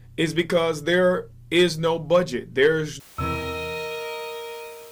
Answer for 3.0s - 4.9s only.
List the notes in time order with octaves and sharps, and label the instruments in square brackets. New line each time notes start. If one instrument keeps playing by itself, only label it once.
[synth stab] E2 C3 E3 [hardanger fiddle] A#4 D#5 [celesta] E6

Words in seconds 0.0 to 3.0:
is because there is no budget. There's